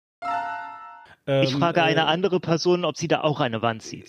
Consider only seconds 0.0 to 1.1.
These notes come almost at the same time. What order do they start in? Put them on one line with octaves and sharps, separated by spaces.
F5 E6 A#5 A5 F#6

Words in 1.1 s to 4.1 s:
ähm, ich frage eine äh, andere Person, ob sie da auch eine Wand sieht.